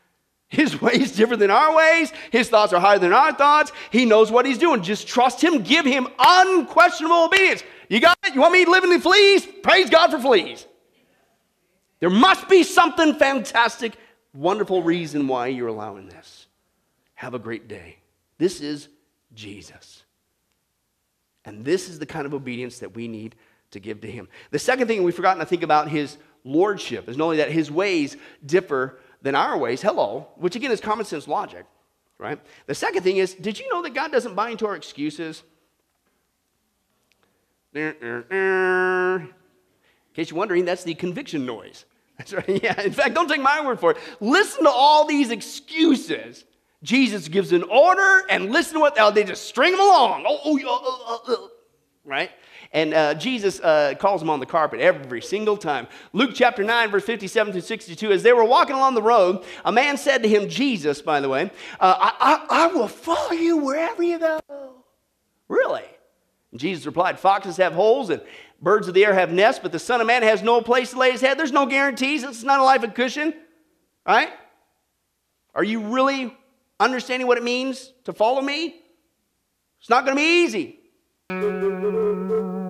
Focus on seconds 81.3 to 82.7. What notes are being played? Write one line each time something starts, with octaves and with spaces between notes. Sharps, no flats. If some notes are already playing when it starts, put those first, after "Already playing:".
Already playing: F#3
G#4
G4
G#4
A4
G#4
A4